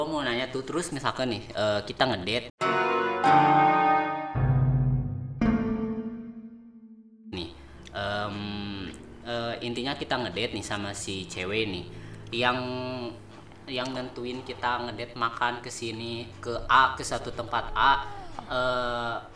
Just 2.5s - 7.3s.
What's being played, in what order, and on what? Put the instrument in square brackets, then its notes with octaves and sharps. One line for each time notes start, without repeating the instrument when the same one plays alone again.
[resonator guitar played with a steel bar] F#2 F#3 [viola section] A#3 F4 B4
[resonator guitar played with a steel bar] G2 D3 F3 [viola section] D4 D#4 [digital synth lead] G5
[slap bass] G1 C3 B3
A3 A#3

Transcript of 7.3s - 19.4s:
nih. Em, eh, intinya kita ngedate nih sama si cewek nih yang yang nentuin kita ngedate makan ke sini ke A ke satu tempat A eh,